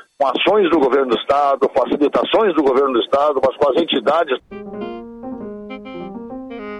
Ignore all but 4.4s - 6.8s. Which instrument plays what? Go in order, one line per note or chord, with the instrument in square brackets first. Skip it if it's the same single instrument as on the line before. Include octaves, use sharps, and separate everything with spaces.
[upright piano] G#3 [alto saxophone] G4
[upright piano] G3
G#3
[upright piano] A#3 [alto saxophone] F4
[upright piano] C4
A#3
G#3
[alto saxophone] C4
C4
[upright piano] F3
G3
A#3
C4
[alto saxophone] A#3
G#3